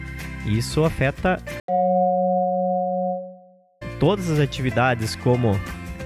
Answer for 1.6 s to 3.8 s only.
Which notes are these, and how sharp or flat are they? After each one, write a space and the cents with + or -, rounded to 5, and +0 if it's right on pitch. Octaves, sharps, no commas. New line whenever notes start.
F#3 +0 C#5 -15 F#5 -40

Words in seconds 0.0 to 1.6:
isso afeta